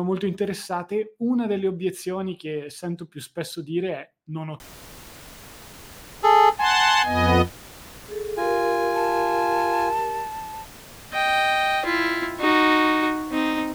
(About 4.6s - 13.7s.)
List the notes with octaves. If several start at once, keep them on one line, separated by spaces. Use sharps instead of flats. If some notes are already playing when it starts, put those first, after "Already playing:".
G#4 A4
F#5 G#5 A5 C6
F2 B3 D#5
G#4 A4
F4 G4 A#4 G#5
A5
D#5 G5
E4 F4
D#4 F#4
C4 D#4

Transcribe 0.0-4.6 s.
molto interessate, una delle obiezioni che sento più spesso dire è non ho